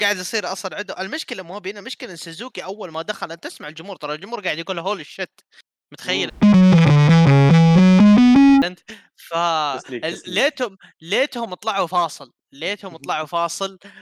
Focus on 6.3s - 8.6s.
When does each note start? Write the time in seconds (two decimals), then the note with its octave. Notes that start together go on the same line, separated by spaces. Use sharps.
6.43 G#3
6.54 F#3
6.72 E3
6.86 C#3
6.90 D3
7.09 E3
7.27 C#3
7.51 E3
7.76 F#3
8.00 G#3
8.18 B3
8.36 C#4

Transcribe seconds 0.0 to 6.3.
قاعد يصير أصلا عنده. المشكلة مو بينا المشكلة إن سوزوكي أول ما دخل أنت تسمع الجمهور ترى الجمهور قاعد يقول holy shit متخيل